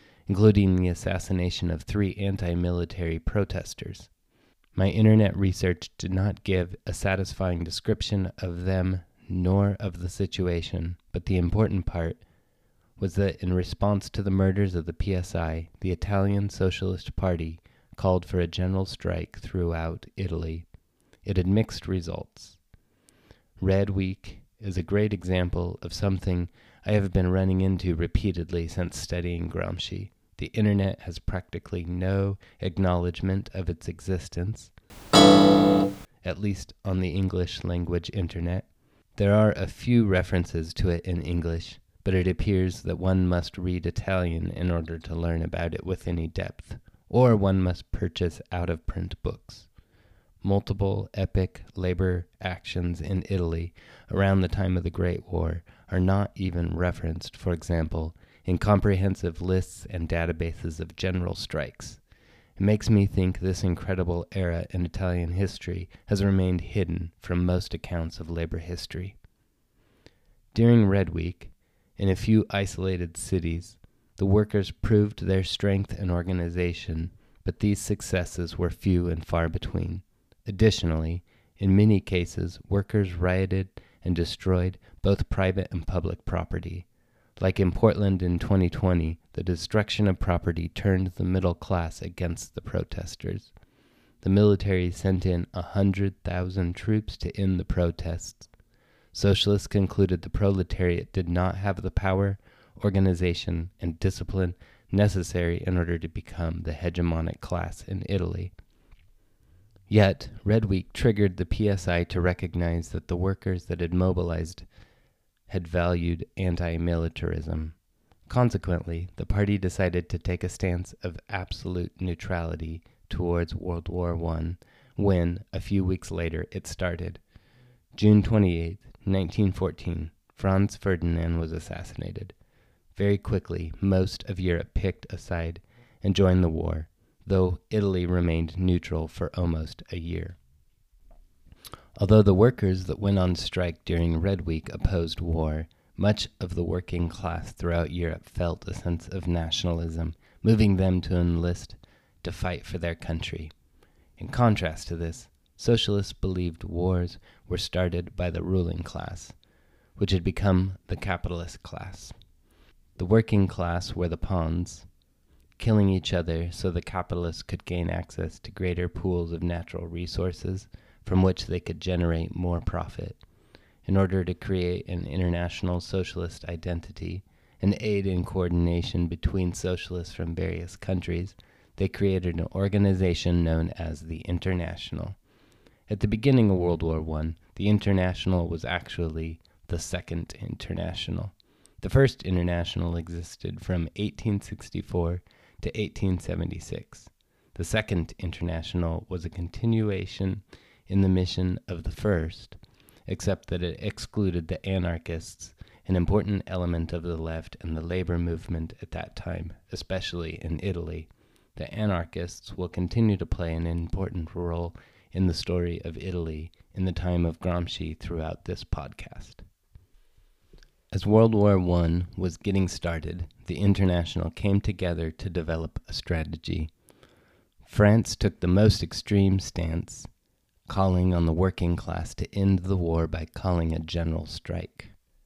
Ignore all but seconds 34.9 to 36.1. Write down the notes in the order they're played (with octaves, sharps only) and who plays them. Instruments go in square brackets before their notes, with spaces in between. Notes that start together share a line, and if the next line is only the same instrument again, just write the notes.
[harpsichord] A1 G2 B5 C#6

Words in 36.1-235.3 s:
at least on the English language internet. There are a few references to it in English, but it appears that one must read Italian in order to learn about it with any depth, or one must purchase out of print books. Multiple epic labor actions in Italy around the time of the Great War are not even referenced, for example, in comprehensive lists and databases of general strikes. It makes me think this incredible era in Italian history has remained hidden from most accounts of labor history. During Red Week, in a few isolated cities, the workers proved their strength and organization, but these successes were few and far between. Additionally, in many cases, workers rioted and destroyed both private and public property. Like in Portland in 2020, the destruction of property turned the middle class against the protesters. The military sent in a hundred thousand troops to end the protests. Socialists concluded the proletariat did not have the power, organization, and discipline necessary in order to become the hegemonic class in Italy. Yet, Red Week triggered the PSI to recognize that the workers that had mobilized had valued anti militarism. Consequently, the party decided to take a stance of absolute neutrality towards World War I when, a few weeks later, it started. June 28, 1914, Franz Ferdinand was assassinated. Very quickly, most of Europe picked a side and joined the war, though Italy remained neutral for almost a year. Although the workers that went on strike during Red Week opposed war, much of the working class throughout Europe felt a sense of nationalism, moving them to enlist to fight for their country. In contrast to this, socialists believed wars were started by the ruling class, which had become the capitalist class. The working class were the pawns, killing each other so the capitalists could gain access to greater pools of natural resources from which they could generate more profit. In order to create an international socialist identity and aid in coordination between socialists from various countries, they created an organization known as the International. At the beginning of World War I, the International was actually the Second International. The First International existed from 1864 to 1876. The Second International was a continuation in the mission of the First, except that it excluded the anarchists, an important element of the left and the labor movement at that time, especially in Italy. The anarchists will continue to play an important role in the story of Italy in the time of Gramsci throughout this podcast. As World War I was getting started, the International came together to develop a strategy. France took the most extreme stance, calling on the working class to end the war by calling a general strike.